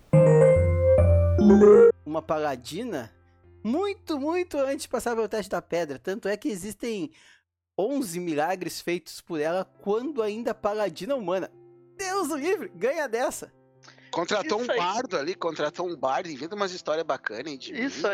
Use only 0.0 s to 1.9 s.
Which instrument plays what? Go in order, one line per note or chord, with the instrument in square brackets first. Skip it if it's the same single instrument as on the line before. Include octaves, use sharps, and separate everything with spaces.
[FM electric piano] D#3 C5
A#4
C5
F2
F2 D5
G#3 F4
G4
G#4
A#4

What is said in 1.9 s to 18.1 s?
uma paladina muito, muito antes de passar pelo teste da pedra. Tanto é que existem 11 milagres feitos por ela quando ainda paladina humana. Deus o livre, ganha dessa. Contratou Isso um aí. bardo ali, contratou um bardo, inventa umas histórias bacanas hein, de Isso mim.